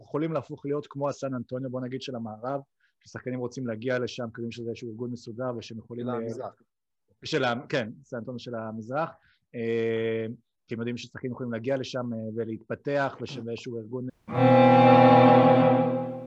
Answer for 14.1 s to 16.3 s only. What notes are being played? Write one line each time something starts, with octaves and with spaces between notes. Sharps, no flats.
B2 E3 C4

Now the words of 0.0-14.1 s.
יכולים להפוך להיות כמו הסן אנטוניו, בוא נגיד, של המערב, ששחקנים רוצים להגיע לשם, קוראים שזה איזשהו ארגון מסודר ושהם יכולים... של ה... כן, סן אנטוניו של המזרח. אה, כי הם יודעים ששחקנים יכולים להגיע לשם אה, ולהתפתח, ושבאיזשהו ארגון